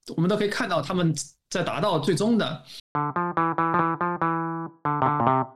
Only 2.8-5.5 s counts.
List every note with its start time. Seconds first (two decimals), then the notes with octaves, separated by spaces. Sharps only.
2.95 D3
3.16 F3
3.37 E3
3.58 E3
3.74 F3
3.79 E3
4.01 F3
4.22 E3
4.85 D3
5.02 C3
5.06 D3
5.20 A#2
5.27 C3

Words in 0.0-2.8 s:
我们都可以看到，他们在达到最终的